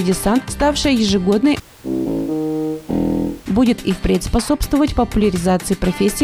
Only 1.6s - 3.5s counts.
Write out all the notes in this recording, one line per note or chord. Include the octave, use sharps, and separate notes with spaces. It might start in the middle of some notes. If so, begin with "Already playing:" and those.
C2
A1
D#3
E1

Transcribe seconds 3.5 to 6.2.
будет будет и впредь способствовать популяризации профессии